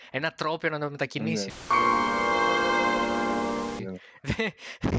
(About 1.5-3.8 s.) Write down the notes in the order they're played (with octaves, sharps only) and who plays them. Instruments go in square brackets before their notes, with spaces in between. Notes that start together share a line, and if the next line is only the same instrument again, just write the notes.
[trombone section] E2 G2 A#2 [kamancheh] C5 [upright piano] C#6 C#7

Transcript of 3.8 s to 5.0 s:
Ναι, ναι.